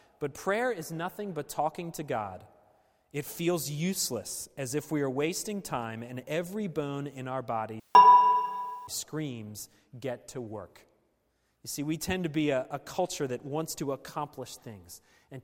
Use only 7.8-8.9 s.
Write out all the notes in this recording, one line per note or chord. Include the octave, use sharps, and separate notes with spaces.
B5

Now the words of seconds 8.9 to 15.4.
screams, Get to work. You see, we tend to be a, a, culture that wants to accomplish things and